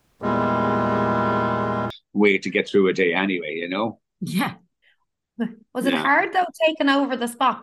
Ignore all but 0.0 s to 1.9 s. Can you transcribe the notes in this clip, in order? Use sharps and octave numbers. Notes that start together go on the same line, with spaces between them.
E2 A#2 G3 G#3